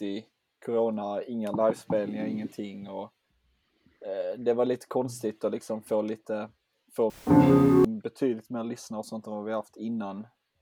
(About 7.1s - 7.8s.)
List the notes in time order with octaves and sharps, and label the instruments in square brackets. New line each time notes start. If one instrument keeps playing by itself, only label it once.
[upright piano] E2 C#3 F3 [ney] D4
[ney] G#4
F#4